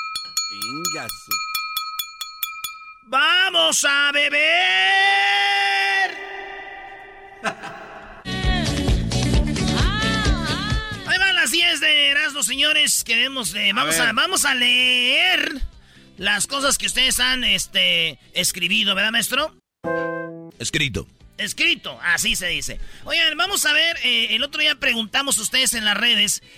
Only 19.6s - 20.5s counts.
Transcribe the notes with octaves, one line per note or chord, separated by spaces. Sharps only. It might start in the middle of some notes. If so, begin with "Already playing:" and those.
E3 C5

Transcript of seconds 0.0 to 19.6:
Ingazo. ¡Vamos a beber! Ahí van las 10 de Erasmo, señores. Queremos, eh, vamos, a, vamos a leer las cosas que ustedes han este, escribido, ¿verdad, maestro?